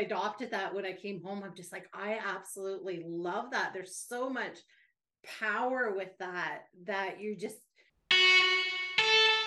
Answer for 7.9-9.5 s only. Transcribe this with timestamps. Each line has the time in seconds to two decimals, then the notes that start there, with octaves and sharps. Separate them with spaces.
8.12 F#4
8.99 A4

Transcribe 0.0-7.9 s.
adopted that when I came home. I'm just like I absolutely love that. There's so much power with that that you just